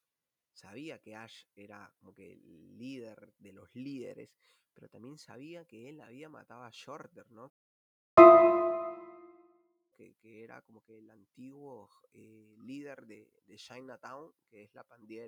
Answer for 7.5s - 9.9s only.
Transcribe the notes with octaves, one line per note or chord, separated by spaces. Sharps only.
E4 F4 E5 C6 D#6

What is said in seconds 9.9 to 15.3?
Que, era como que el antiguo eh, líder de, Chinatown, que es la pandilla de